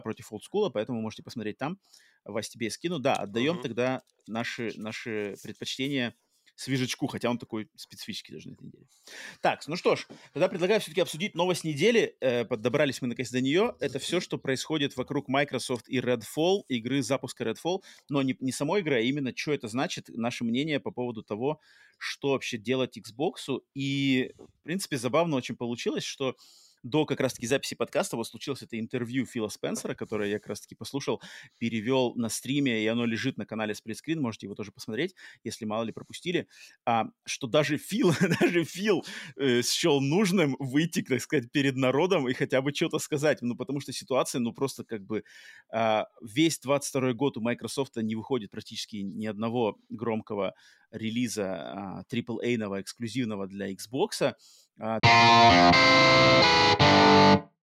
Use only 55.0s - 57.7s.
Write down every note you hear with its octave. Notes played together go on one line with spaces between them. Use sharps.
A#2 F4
F2
E4 C5
G#4 B4
G2 D3